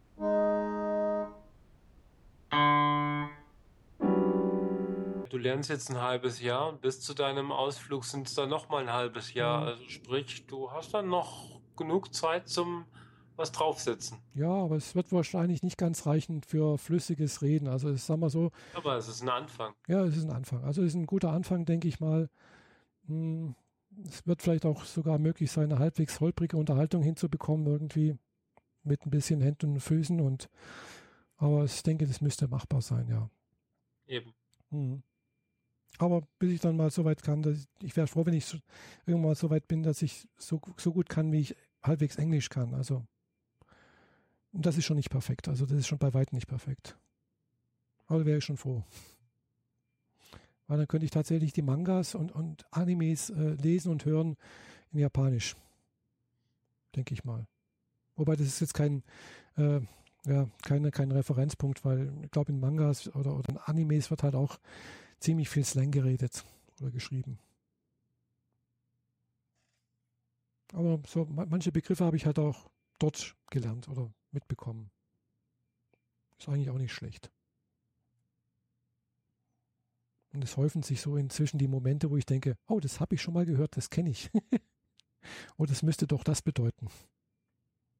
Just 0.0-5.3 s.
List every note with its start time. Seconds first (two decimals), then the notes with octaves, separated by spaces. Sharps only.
0.19 G#3 D#4
2.53 D3
4.00 F#3 G3 B3 C#4 D4 E4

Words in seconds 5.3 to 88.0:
du lernst jetzt ein halbes Jahr und bis zu deinem Ausflug sind es dann noch mal ein halbes Jahr. Also sprich, du hast dann noch genug Zeit zum was draufsetzen. Ja, aber es wird wahrscheinlich nicht ganz reichen für flüssiges Reden. Also ich sag mal so. Aber es ist ein Anfang. Ja, es ist ein Anfang. Also es ist ein guter Anfang, denke ich mal. Hm, es wird vielleicht auch sogar möglich sein, eine halbwegs holprige Unterhaltung hinzubekommen, irgendwie mit ein bisschen Händen und Füßen und aber ich denke, das müsste machbar sein, ja. Eben. Mhm. Aber bis ich dann mal so weit kann, dass ich, ich wäre froh, wenn ich so, irgendwann mal so weit bin, dass ich so, so gut kann, wie ich halbwegs Englisch kann. Also und das ist schon nicht perfekt. Also das ist schon bei weitem nicht perfekt. Aber da wäre ich schon froh. Weil dann könnte ich tatsächlich die Mangas und, und Animes äh, lesen und hören in Japanisch. Denke ich mal. Wobei das ist jetzt kein, äh, ja, keine, kein Referenzpunkt, weil ich glaube in Mangas oder, oder in Animes wird halt auch ziemlich viel Slang geredet oder geschrieben. Aber so manche Begriffe habe ich halt auch dort gelernt oder mitbekommen. Ist eigentlich auch nicht schlecht. Und es häufen sich so inzwischen die Momente, wo ich denke, oh, das habe ich schon mal gehört, das kenne ich. oh, das müsste doch das bedeuten.